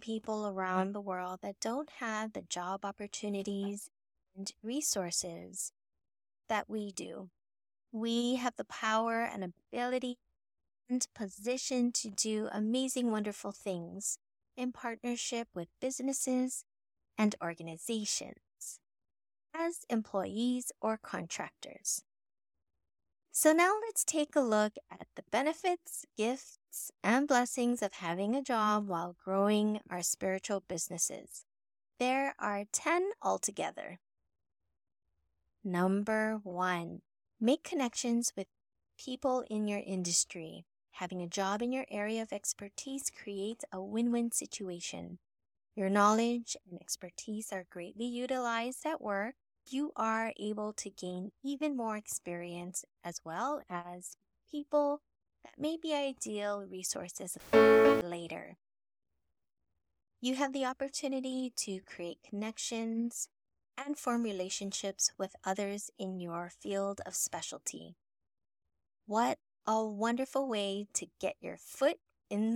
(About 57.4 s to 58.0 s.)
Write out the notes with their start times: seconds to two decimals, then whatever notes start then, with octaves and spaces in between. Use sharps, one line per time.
57.53 A2 A3 C#4
57.85 C#4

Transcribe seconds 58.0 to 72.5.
later. You have the opportunity to create connections and form relationships with others in your field of specialty. What a wonderful way to get your foot in